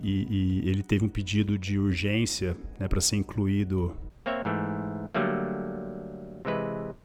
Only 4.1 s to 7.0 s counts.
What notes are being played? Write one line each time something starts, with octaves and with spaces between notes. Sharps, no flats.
A#3 C4 C#5 E5
G#2 E3 A3
D3 F#3 G3 A3 A#3
C3 E3 G#3 B4